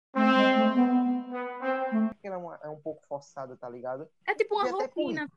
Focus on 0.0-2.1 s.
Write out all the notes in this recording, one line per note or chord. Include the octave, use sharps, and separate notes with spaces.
A3 C4
G#3
A3
B3
B3
C4
A3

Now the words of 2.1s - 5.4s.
aquela é, uma- é um pouco forçada, tá ligado? É tipo uma E até por-